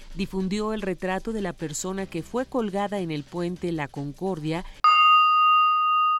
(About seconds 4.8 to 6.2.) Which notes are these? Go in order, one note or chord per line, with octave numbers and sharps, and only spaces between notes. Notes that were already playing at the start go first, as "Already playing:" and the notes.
D#6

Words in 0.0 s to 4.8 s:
difundió el retrato de la persona que fue colgada en el puente La Concordia